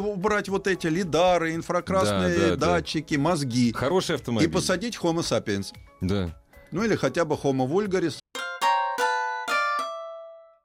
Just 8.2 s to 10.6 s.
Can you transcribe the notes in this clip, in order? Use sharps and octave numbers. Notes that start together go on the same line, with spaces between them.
C5 F5
C5 C#5 G5 A#5
B4 F5 A5
D5 D#5 F5
E5